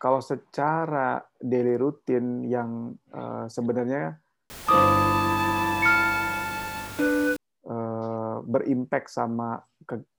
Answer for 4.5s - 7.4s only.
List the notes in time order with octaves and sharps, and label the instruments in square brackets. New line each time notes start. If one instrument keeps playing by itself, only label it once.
[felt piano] G1 C5 D6 [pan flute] E4 [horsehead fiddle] A5 [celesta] D#6
[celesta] F6 C#7
[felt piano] D4 [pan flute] B4